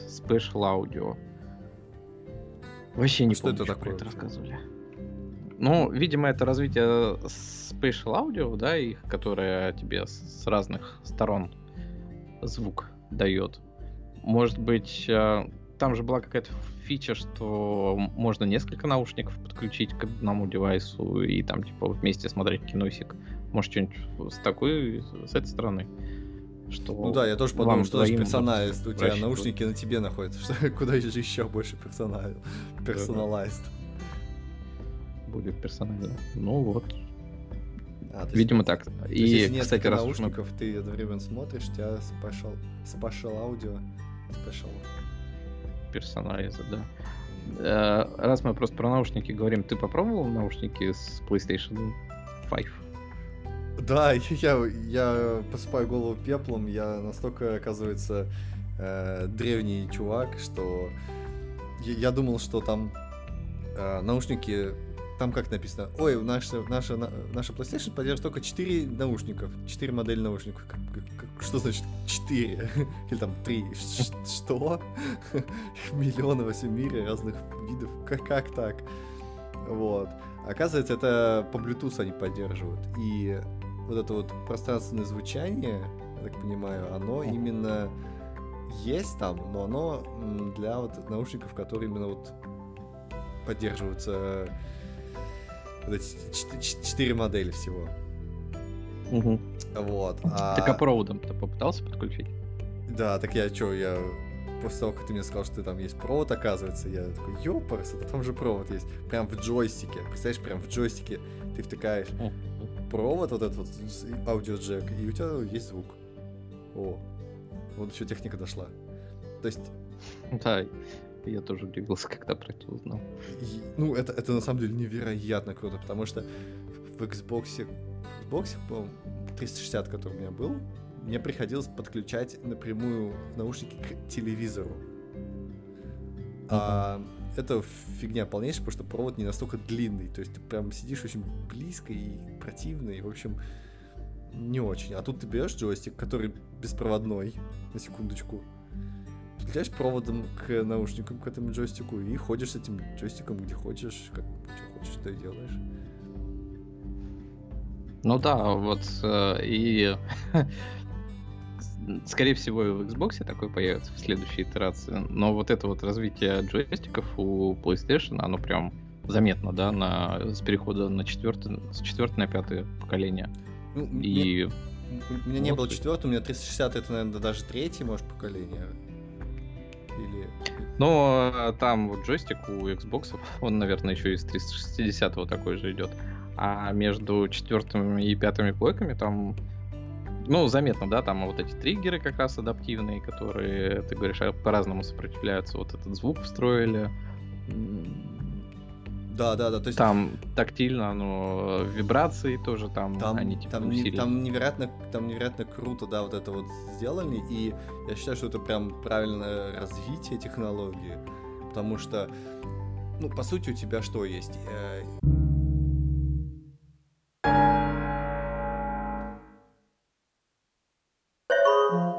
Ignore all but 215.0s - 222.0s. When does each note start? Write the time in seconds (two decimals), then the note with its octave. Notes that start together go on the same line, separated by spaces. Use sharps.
215.03 C#2 D#3
217.24 G#1 D3 A#4 G#5 G#6
221.30 C5 C#5 E5
221.45 G#4 B5 C#6
221.71 F3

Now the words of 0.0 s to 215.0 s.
Special Audio. Вообще не что помню, это такое? это рассказывали. Ну, видимо, это развитие Spatial Audio, да, их, которое тебе с разных сторон звук дает. Может быть, э, там же была какая-то фича, что можно несколько наушников подключить к одному девайсу и там типа вместе смотреть киносик. Может, что-нибудь с такой, с этой стороны. Что ну да, я тоже подумал, что даже персоналист, у тебя наушники на тебе находятся, что куда же еще больше персонал, персоналист. Будет персонально. Ну вот. А, Видимо есть, так. И, есть, кстати, раз наушников мы... ты одновременно смотришь, у тебя спешл, спешл аудио, спешл. Персонализа, да. Э, раз мы просто про наушники говорим, ты попробовал наушники с PlayStation 5? Да, я, я посыпаю голову пеплом, я настолько, оказывается, э, древний чувак, что я, я думал, что там э, наушники, там как написано, ой, наша, наша, наша PlayStation поддерживает только 4 наушников, 4 модели наушников. Что значит 4? Или там 3? Что? Миллионы во всем мире разных видов. Как, как так? Вот. Оказывается, это по Bluetooth они поддерживают. И вот это вот пространственное звучание, я так понимаю, оно именно есть там, но оно для вот наушников, которые именно вот поддерживаются вот эти четыре модели всего. Угу. Вот. А... Так а проводом ты попытался подключить? Да, так я что, я после того, как ты мне сказал, что там есть провод, оказывается, я такой, ёпарс, это там же провод есть. Прям в джойстике. Представляешь, прям в джойстике ты втыкаешь провод, вот этот вот аудиоджек, и у тебя есть звук. О, вот еще техника дошла. То есть... Да, я тоже удивился, когда про это узнал. И, ну, это, это на самом деле невероятно круто, потому что в Xbox, Xbox, по 360, который у меня был, мне приходилось подключать напрямую наушники к телевизору. Uh-huh. А, это фигня полнейшая, потому что провод не настолько длинный. То есть ты прям сидишь очень близко и противно, и, в общем, не очень. А тут ты берешь джойстик, который беспроводной, на секундочку, подключаешь проводом к наушникам, к этому джойстику, и ходишь с этим джойстиком где хочешь, как что хочешь, то и делаешь. Ну да, вот э, и скорее всего, и в Xbox такой появится в следующей итерации. Но вот это вот развитие джойстиков у PlayStation, оно прям заметно, да, на, с перехода на четвертый, с четвертого на пятое поколение. Ну, и... У меня не было четвертого, у меня 360 это, наверное, даже третье, может, поколение. Или... Ну, там вот джойстик у Xbox, он, наверное, еще из 360 такой же идет. А между четвертым и пятыми плойками там ну, заметно, да, там вот эти триггеры как раз адаптивные, которые, ты говоришь, а по-разному сопротивляются. Вот этот звук встроили. Да, да, да. То есть... Там тактильно, но вибрации тоже там, там они типа там, не, там невероятно, там невероятно круто, да, вот это вот сделали. И я считаю, что это прям правильное развитие технологии. Потому что, ну, по сути, у тебя что есть? Э,